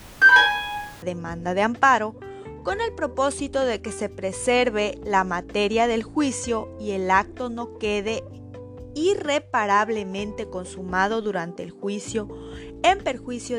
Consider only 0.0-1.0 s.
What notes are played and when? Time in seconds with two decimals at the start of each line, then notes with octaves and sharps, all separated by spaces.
0.22 G6
0.29 B5
0.36 G#5